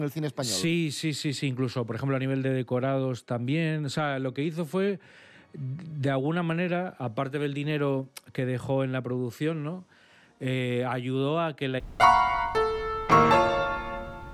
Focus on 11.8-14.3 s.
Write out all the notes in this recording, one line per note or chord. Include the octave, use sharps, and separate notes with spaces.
F5 F#5 A#5 B5 C#6
A4
D#1 G#1 A2 A#3 C#6 E6
F4 C#5 A5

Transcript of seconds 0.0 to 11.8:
el cine español. Sí, sí, sí, sí, incluso, por ejemplo, a nivel de decorados también. O sea, lo que hizo fue, de alguna manera, aparte del dinero que dejó en la producción, ¿no? Eh, ayudó a que la